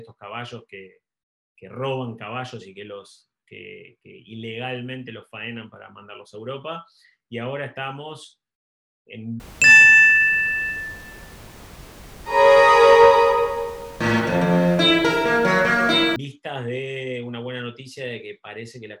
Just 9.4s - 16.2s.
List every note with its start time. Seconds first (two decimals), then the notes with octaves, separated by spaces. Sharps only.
9.62 A6 E7
12.29 G#4 A#4 C#5 A#5 B5 D#6
14.00 A2
14.27 F2
14.41 F2
14.79 E4
15.04 A#4
15.25 A#3
15.45 F#3
15.65 A#3
15.89 E4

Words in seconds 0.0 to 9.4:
estos caballos que, roban caballos y que, los, que ilegalmente los faenan para mandarlos a Europa. Y ahora estamos en